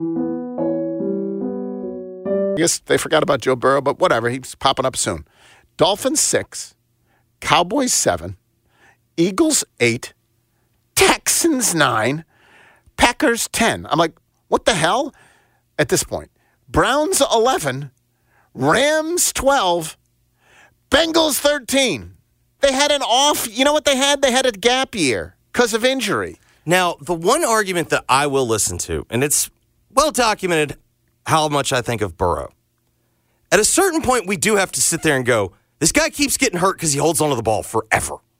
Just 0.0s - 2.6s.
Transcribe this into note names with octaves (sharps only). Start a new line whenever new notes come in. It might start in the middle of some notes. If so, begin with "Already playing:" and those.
Already playing: E3
B3
E3 C#5
G3
B3
F#3
G3 D5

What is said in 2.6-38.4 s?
guess they forgot about Joe Burrow, but whatever. He's popping up soon. Dolphins six, Cowboys seven, Eagles eight, Texans nine, Packers ten. I'm like, what the hell? At this point, Browns eleven, Rams twelve, Bengals thirteen. They had an off. You know what they had? They had a gap year because of injury. Now, the one argument that I will listen to, and it's well documented how much I think of Burrow. At a certain point, we do have to sit there and go, this guy keeps getting hurt because he holds onto the ball forever.